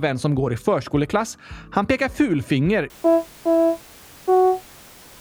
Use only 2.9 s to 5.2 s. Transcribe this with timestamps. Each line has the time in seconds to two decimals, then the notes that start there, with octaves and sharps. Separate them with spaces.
3.04 E4
3.46 E4
4.28 F#4